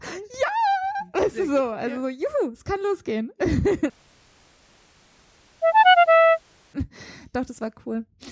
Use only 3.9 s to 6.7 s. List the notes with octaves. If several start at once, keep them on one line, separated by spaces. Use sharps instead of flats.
E5
A5
F#5
F5
E5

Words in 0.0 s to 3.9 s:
Ja! Weißt du so, also so, juhu, es kann losgehen.